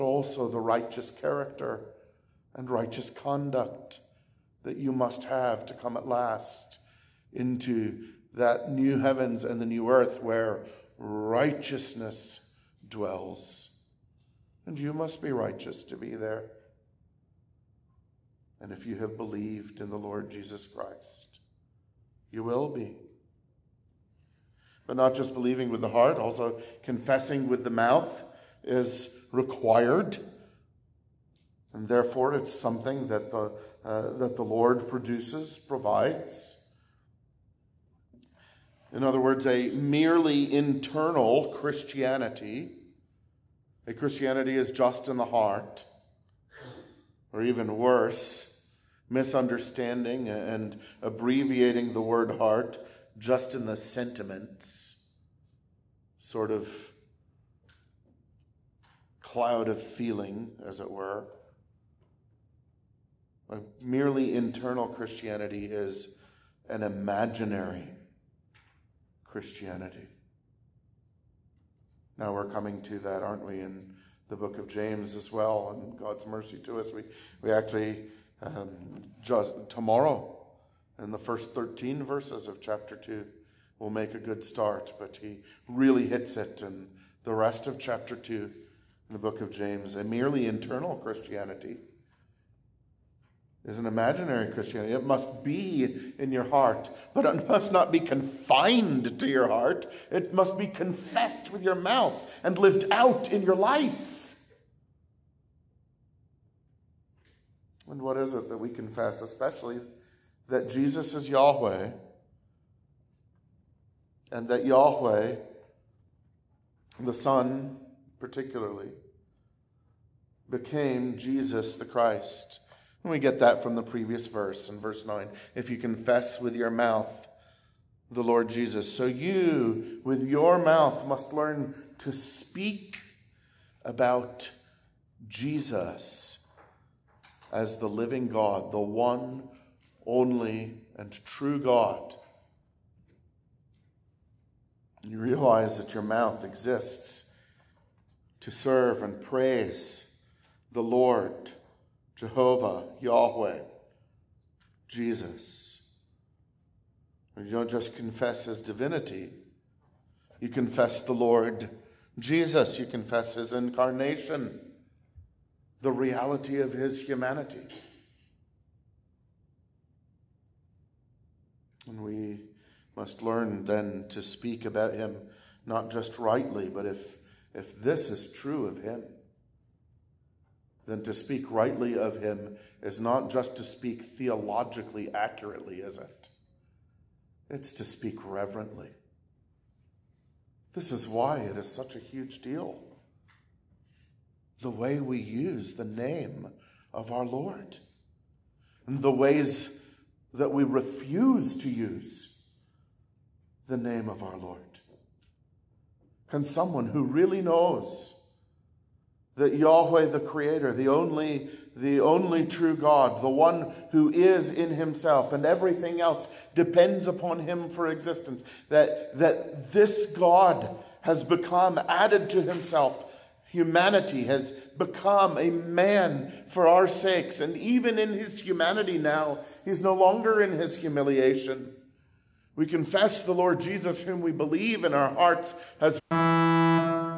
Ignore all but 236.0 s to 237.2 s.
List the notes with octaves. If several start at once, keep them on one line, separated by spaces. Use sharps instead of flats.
E3